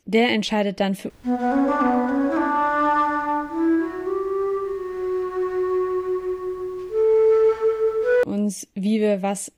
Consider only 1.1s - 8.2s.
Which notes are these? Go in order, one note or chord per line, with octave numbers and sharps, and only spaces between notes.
B3
B3
C#4
D4
B3
C#4
E4
D4
E4
F#4
G4
F#4
A4
B4